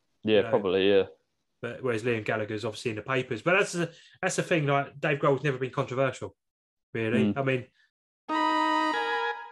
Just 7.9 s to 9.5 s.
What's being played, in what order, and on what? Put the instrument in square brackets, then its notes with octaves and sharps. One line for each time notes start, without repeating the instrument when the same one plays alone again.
[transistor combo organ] D#4 [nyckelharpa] A#5 B5
[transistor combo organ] A#4 G#5